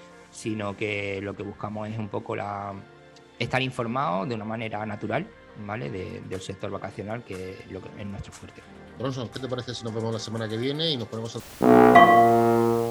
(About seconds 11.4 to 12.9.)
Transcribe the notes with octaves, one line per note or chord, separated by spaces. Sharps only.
B1
A#2 F5 C#6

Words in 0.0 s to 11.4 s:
sino que lo que buscamos es un poco la, estar informados de una manera natural, ¿vale? del sector vacacional, que es, lo que es nuestro fuerte. Bronson, ¿qué te parece si nos vemos la semana que viene y nos ponemos a